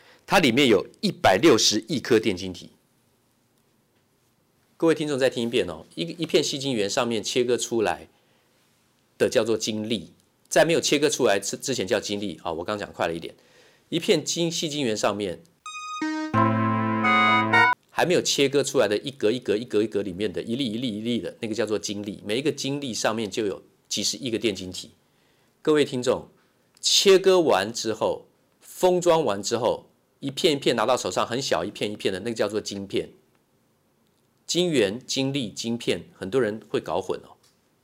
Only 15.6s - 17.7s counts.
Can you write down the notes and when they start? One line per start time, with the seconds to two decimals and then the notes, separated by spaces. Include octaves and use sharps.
15.66 D#6
16.02 D#4
16.34 A2 C4 E4
17.04 G#4 F#5
17.27 E4
17.53 A#4 F5 F#5 A#5 B5